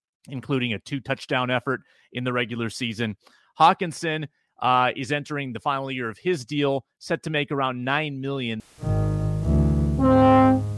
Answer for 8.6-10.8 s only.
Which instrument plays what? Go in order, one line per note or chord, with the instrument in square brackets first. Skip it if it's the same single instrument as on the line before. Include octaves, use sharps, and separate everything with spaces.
[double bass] G#1 D#3
D2 E3
[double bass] G#2 [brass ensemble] C4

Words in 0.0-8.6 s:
including a two touchdown effort in the regular season. Hockenson uh, is entering the final year of his deal, set to make around nine million